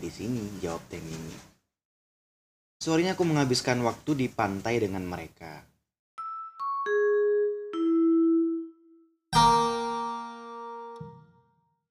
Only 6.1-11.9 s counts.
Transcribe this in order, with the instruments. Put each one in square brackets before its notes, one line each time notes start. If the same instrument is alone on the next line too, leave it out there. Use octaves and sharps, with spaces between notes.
[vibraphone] E6
C#6
G#4
E4
[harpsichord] A#3 G5